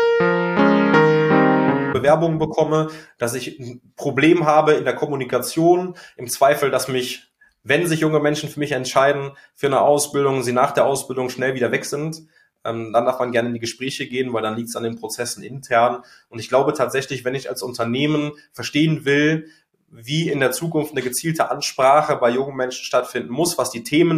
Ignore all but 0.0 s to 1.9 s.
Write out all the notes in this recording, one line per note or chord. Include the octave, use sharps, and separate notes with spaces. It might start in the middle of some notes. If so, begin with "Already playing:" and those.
Already playing: A#4
F3
G#3 C#4
D#3 A#4
G3 C4 D#4
C#3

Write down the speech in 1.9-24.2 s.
Bewerbungen bekomme, dass ich ein Problem habe in der Kommunikation, im Zweifel, dass mich, wenn sich junge Menschen für mich entscheiden für eine Ausbildung, sie nach der Ausbildung schnell wieder weg sind, ähm, dann darf man gerne in die Gespräche gehen, weil dann liegt es an den Prozessen intern. Und ich glaube tatsächlich, wenn ich als Unternehmen verstehen will, wie in der Zukunft eine gezielte Ansprache bei jungen Menschen stattfinden muss, was die Themen